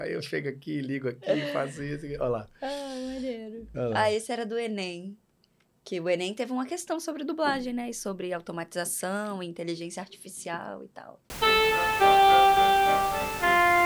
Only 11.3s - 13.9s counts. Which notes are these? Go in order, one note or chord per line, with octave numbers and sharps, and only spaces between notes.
C3 G3 A4
A2 F3 A4
C3 D#3 G3 G4
A2 F3
G2 D3 G3 G4
C3 D#3 G3
C3 G3 A4
C3 G3 F4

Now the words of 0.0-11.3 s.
aí eu chego aqui, ligo aqui, faço isso, olha lá. Ah, maneiro. Lá. Ah, esse era do Enem. Que o Enem teve uma questão sobre dublagem, né? E sobre automatização, inteligência artificial e tal.